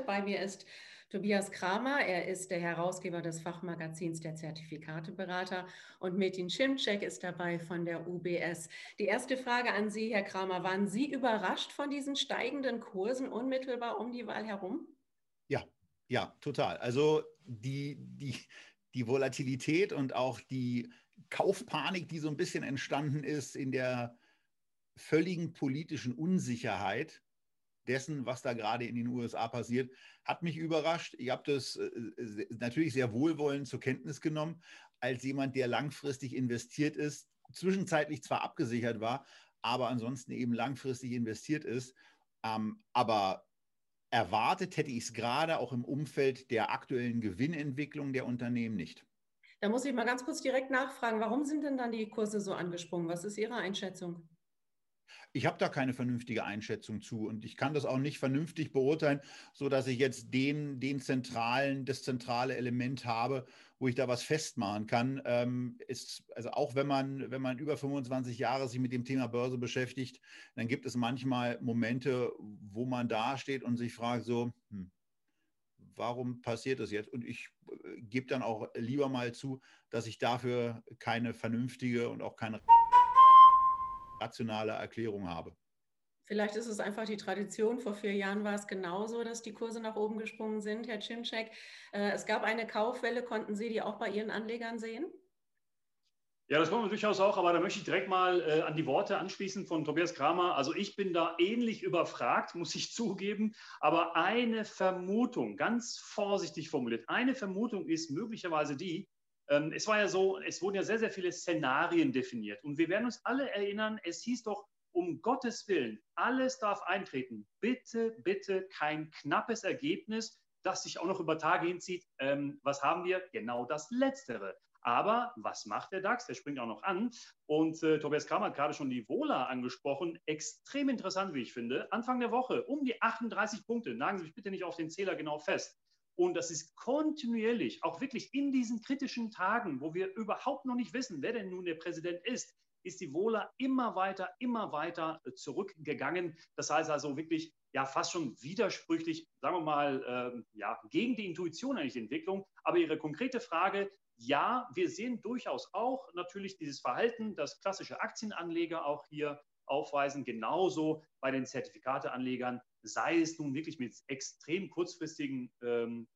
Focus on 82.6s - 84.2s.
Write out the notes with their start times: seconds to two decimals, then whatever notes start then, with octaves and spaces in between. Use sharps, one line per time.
82.68 A#5
82.92 B5
83.15 C6